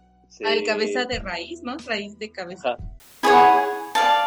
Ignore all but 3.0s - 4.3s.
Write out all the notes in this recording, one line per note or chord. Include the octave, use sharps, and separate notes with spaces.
E4 G#4 C#5 F#5
D5 F5 A5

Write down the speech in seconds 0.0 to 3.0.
se- al cabeza de raíz, ¿no? Raíz de cabeza.